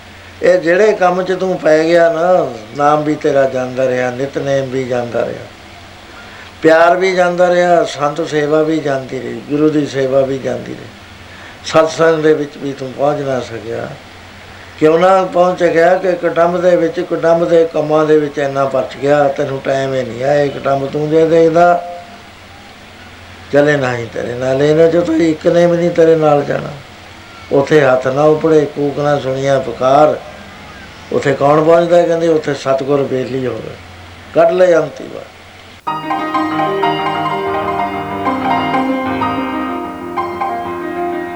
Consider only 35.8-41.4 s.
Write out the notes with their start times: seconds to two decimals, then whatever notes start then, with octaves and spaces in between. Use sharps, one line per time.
35.87 D#3 A#5 D#6
36.03 D#4
36.10 G5 C6
36.19 D#4
36.34 D#4 G5 C6
36.51 D#3
36.59 D#5 G5
36.66 G3
36.82 D#3 F5 A#5
36.99 D#3
37.06 G5 C6
37.15 D#3
37.25 C6
37.30 G3 F5 A#5
37.46 D#2
37.54 D#5 G5
37.62 D#2
37.68 C6
37.78 G2 F5 A#5
37.93 D#3
38.10 G2
38.25 C4 G5 C6
38.42 D#3 G5
38.50 F5 A#5
38.58 D#3
38.73 C4 G5 C6
38.89 C4
39.05 D#2
39.21 D#2 A#5 D#6
39.37 C4
39.53 D#4
39.69 F3
39.84 F2
40.01 F2
40.17 F2 G5 C6
40.33 F2
40.41 G5 C6
40.49 A#3
40.65 F2
40.81 D#4
40.96 F3
41.12 D#4